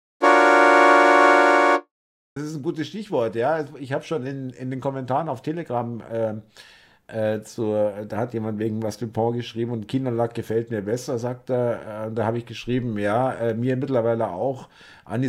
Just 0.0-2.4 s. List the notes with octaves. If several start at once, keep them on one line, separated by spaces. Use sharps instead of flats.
D4 F4 F#4 A#4 C#5